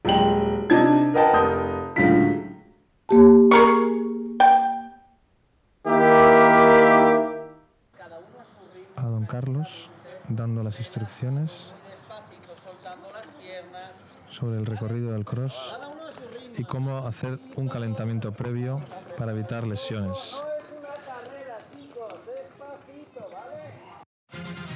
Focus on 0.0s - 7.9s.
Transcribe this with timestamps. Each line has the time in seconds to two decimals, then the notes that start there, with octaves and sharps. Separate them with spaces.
0.05 D#1 F#3 G#3 G5 F#7
0.70 C3 D4 D#4 A5 G#6
1.14 A#4 B4 D#5 F#5 G5 A5
1.33 F1 A#4 D#6 G6
1.96 C#2 A2 D3 F#3 F4 B6
3.09 A#3 G4 A5
3.51 G#4 A#4 C#6
4.40 G5
5.87 D#3 A#3 E4 G4 E5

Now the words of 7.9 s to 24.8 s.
cada uno a su ritmo. a don Carlos dando las instrucciones sobre el recorrido del cross y cómo hacer un calentamiento previo para evitar lesiones. No es una carrera, chicos. Despacito, ¿vale?